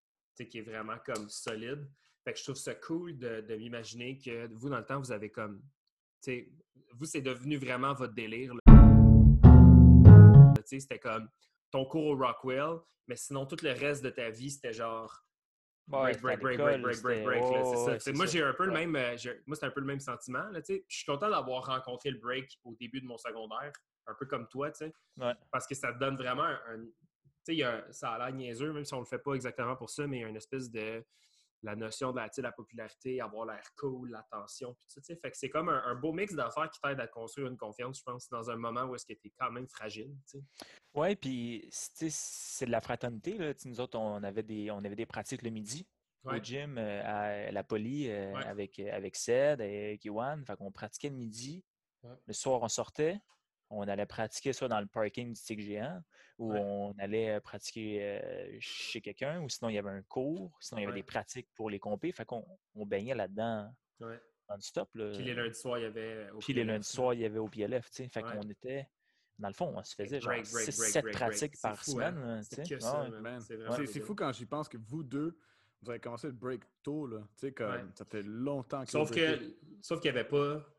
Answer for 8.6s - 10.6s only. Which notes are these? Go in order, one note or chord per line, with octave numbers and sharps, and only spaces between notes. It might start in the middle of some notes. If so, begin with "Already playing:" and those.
G#1 C#2 C#3 A3
D#2 B2 F3
G#2 E3 F#3 G#3
C#3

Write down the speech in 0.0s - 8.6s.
qui est vraiment comme solide. Fait que je trouve ça cool de, de m'imaginer que vous, dans le temps, vous avez comme. vous, c'est devenu vraiment votre délire.